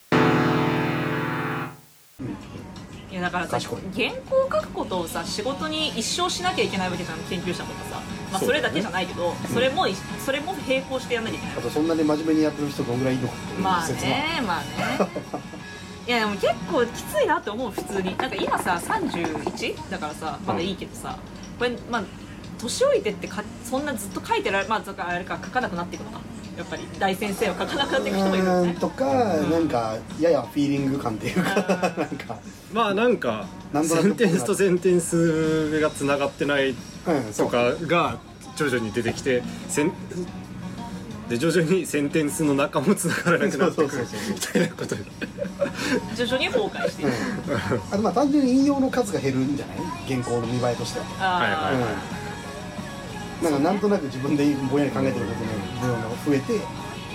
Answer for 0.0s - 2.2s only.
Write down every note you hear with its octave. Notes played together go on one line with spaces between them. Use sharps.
F2 B2 D3 E3